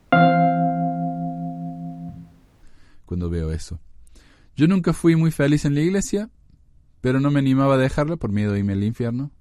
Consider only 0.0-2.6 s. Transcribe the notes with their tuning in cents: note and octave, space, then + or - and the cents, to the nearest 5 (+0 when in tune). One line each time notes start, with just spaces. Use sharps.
E3 +20 C4 +0 F5 +0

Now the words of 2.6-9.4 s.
cuando veo eso. Yo nunca fui muy feliz en la iglesia, pero no me animaba a dejarla por miedo de irme al infierno.